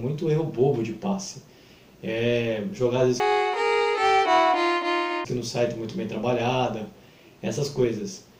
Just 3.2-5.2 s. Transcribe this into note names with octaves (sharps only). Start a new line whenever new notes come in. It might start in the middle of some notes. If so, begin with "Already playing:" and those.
Already playing: F#4 G#4
G#4 A#4
G4 A4
E4 F#4
D#4 F4
D#4 F4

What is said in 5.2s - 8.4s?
que não saem muito bem trabalhada, essas coisas.